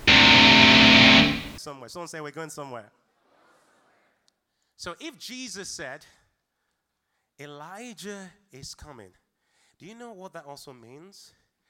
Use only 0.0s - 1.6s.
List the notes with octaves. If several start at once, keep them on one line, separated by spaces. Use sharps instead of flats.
D2 C3